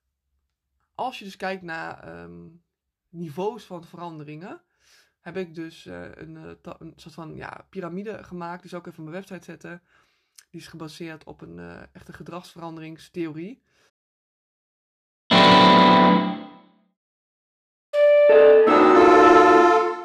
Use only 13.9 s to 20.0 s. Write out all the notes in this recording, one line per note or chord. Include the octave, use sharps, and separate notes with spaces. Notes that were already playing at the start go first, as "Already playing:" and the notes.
F#3 A3 B3 C4 D4 E4
D5
A4 D#5
A#2 C4 D4 D#4 F#4 E6
F4 A4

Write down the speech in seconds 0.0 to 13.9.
als je dus kijkt naar um, niveaus van veranderingen, heb ik dus uh, een, uh, een, soort van ja, piramide gemaakt. Die zal ik even op mijn website zetten. Die is gebaseerd op een uh, echte gedragsveranderingstheorie.